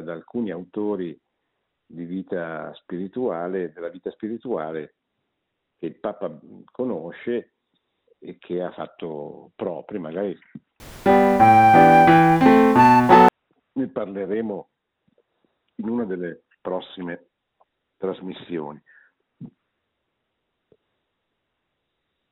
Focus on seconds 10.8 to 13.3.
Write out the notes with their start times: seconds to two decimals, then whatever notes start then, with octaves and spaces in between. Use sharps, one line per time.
11.06 G3 B3
11.39 A2 G5
11.74 E3 B3 D4 G4
12.07 E3
12.41 A3 C4
12.75 B2 A5
13.09 F#3 B3 F#4 A4 A5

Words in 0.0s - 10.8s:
da alcuni autori di vita spirituale, della vita spirituale che il Papa conosce e che ha fatto propri, magari